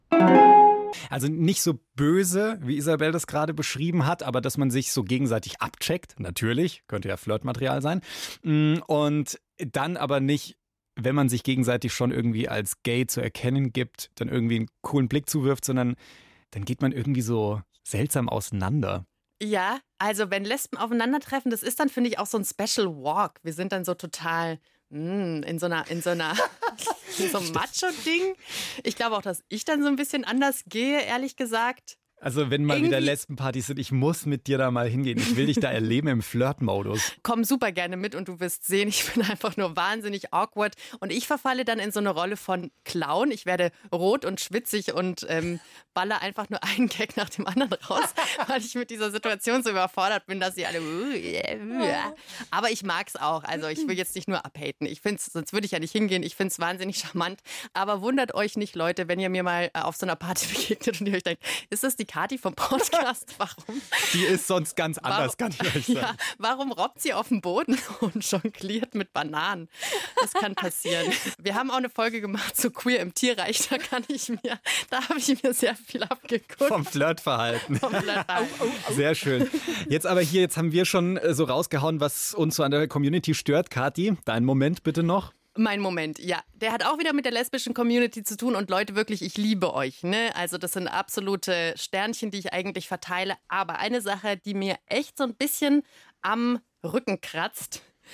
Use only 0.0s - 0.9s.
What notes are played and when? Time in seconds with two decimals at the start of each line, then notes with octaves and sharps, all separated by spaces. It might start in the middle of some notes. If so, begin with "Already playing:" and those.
0.12 E4
0.20 F#3
0.27 C4
0.35 G#4